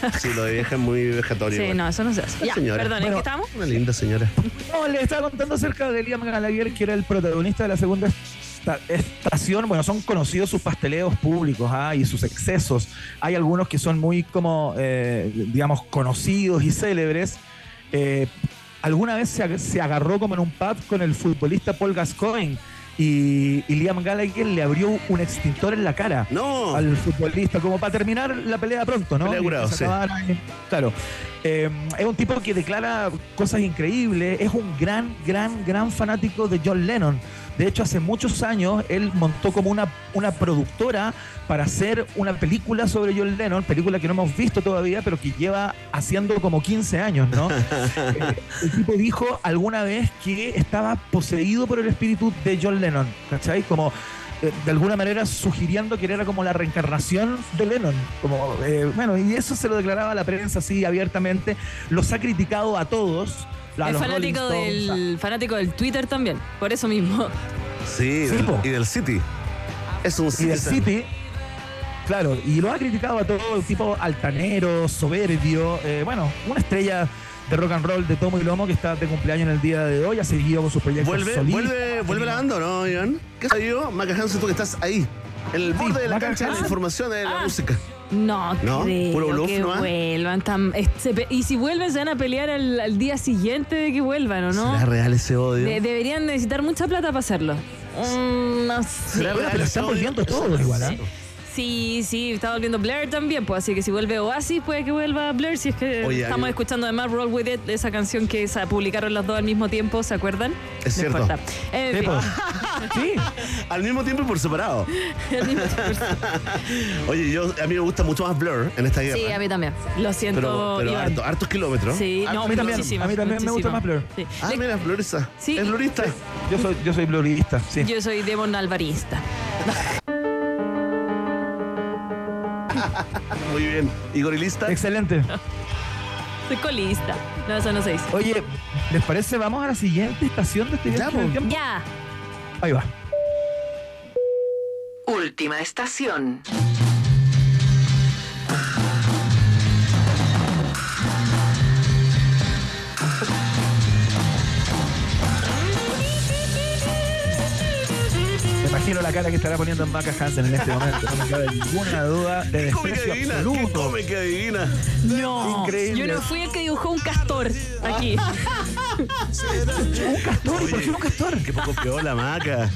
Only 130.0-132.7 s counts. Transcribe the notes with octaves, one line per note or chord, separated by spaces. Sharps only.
D4
A4
D4
G#3
D4
A4
G#3
D4
D4
G#3
G#3
G#3
G#3
G#3
G#3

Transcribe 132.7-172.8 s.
Muy bien. ¿Y gorilista? Excelente. Soy colista. No, eso no se dice. Oye, ¿les parece? Vamos a la siguiente estación de este Ya, viaje el pues. tiempo. Ya. Ahí va. Última estación. Me imagino la cara que estará poniendo Maca Hansen en este momento. No me cabe ninguna duda de ¿Qué come que desprecio adivina? ¿Qué absoluto. come que adivina? No. Increíble. Yo no fui el que dibujó un castor aquí. Un castor, ¿y ¿por qué un castor? Qué poco piola, Maca.